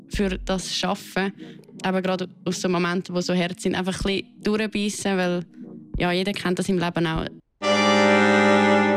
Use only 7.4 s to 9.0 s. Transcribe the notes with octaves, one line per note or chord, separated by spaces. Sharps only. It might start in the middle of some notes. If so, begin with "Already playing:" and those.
G#2 G3 D4 D5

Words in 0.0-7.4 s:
für das Schaffen, eben gerade aus so Momenten, wo so hart sind, einfach ein bisschen durchbeissen, weil ja, jeder kennt das im Leben auch.